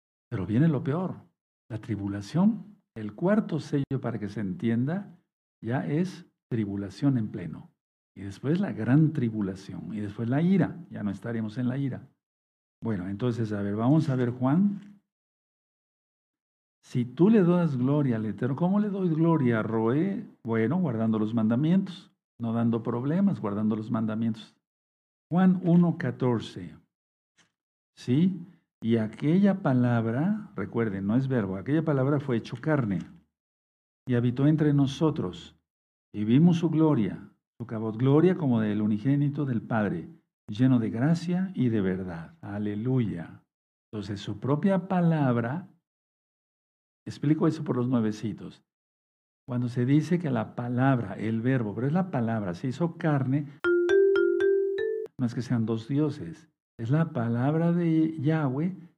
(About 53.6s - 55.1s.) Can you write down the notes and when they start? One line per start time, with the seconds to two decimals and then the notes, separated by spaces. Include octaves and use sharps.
53.64 F4
53.89 G4
54.16 F4
54.40 G4
54.78 A4